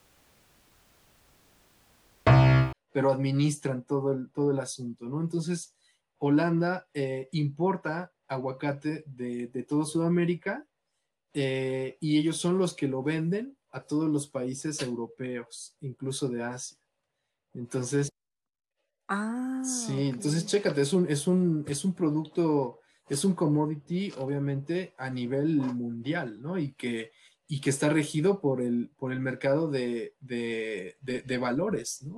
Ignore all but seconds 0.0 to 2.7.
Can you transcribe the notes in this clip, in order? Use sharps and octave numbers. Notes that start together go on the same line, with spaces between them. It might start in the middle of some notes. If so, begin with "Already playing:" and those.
C2